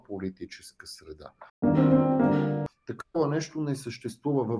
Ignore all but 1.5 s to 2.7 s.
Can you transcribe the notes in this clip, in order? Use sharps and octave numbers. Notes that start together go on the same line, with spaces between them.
G2 D#3 A#3
C4
C4
G2 D3 A#3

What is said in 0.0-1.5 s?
политическа среда.